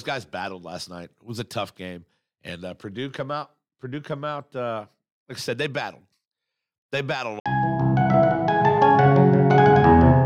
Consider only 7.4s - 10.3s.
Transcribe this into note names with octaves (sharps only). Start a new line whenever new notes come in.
C2 G#5
E3
C2
E3 F#5
E3 E5
F#5
E3
G#3 G#5
G#3 A5
C#4 G#5
C#3 F#5
F#3
C#3
G#3 F#5
G#5
E2 F#5
G#5
E2
C3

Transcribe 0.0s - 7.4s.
guys battled last night. It was a tough game, and uh, Purdue come out. Purdue come out. Uh, like I said, they battled. They battled